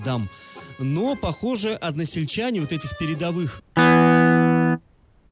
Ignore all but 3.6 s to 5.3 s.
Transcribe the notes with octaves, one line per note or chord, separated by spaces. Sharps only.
E3 B3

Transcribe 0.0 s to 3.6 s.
дам. Но, похоже, односельчане вот этих передовых